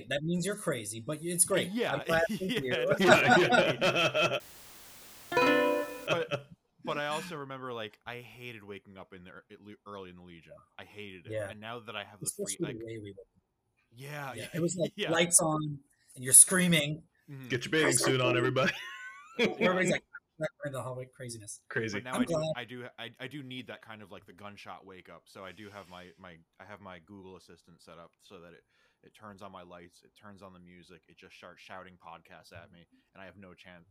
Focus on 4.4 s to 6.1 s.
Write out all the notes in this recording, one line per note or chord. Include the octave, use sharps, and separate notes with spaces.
C4 D4 F4 B4